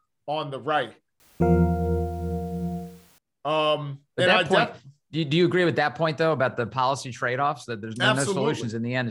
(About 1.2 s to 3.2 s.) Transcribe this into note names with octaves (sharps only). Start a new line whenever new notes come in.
E2 F3 A#4 F5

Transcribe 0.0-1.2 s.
on the right.